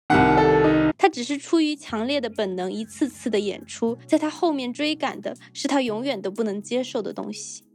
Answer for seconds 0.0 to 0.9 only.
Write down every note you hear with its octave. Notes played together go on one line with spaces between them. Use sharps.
C2 C3 D#3 F#5
A4
D#4